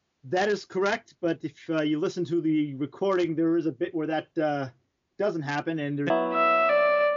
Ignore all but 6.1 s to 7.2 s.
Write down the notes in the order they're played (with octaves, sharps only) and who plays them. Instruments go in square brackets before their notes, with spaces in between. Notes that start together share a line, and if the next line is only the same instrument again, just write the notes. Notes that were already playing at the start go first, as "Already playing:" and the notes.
Already playing: [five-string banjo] F#3 B3 E4
[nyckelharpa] E5
D5